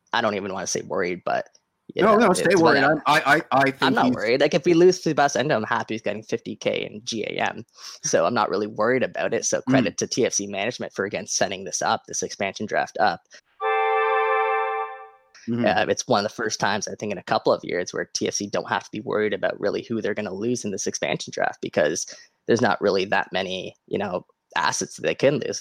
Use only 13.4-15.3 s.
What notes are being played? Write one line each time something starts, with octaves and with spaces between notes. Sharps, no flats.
A4 C5 G5 D6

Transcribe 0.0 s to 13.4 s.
I don't even want to say worried, but no, know, no, stay worried. I, I, I think I'm not worried. Like if we lose to the best end, I'm happy he's getting 50k in GAM, so I'm not really worried about it. So mm. credit mm. to TFC management for again setting this up, this expansion draft up.